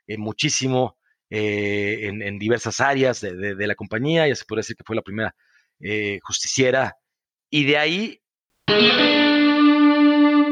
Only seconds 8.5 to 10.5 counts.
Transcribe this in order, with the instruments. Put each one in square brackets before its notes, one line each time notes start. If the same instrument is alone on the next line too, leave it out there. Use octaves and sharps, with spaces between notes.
[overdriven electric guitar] G#3
A#3
B3
D4